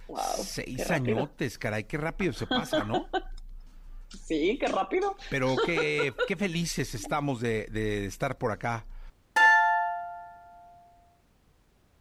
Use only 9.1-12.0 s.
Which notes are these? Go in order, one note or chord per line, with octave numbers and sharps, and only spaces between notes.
F5 A5